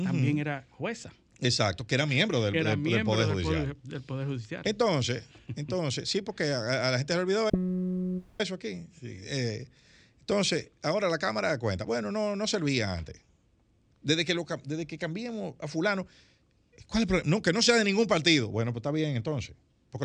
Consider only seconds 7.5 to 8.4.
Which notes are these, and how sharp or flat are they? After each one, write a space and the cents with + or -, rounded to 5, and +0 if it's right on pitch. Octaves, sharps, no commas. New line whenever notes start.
F#3 -20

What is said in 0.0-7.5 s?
también era jueza. Exacto, que era miembro del, que era del- del miembro Poder del Judicial. Poder, del Poder Judicial. Entonces, entonces, sí, porque a, a la gente le olvidó